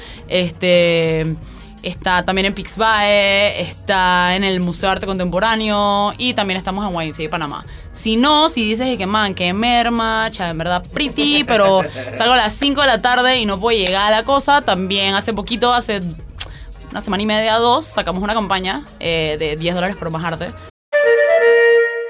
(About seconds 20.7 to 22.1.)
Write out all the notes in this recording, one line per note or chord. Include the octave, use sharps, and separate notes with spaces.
D5
A#4
D5
E5
A#4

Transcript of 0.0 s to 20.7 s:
Este. Está también en Pixbae, está en el Museo de Arte Contemporáneo y también estamos en YMCA Panamá. Si no, si dices que man, que merma, cha, en verdad pretty, pero salgo a las 5 de la tarde y no puedo llegar a la cosa, también hace poquito, hace una semana y media, dos, sacamos una campaña eh, de 10 dólares por más arte.